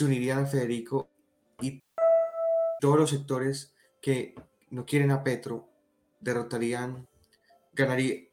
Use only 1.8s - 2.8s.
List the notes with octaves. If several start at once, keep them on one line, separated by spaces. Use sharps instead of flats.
E5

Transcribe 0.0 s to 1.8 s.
se unirían a Federico y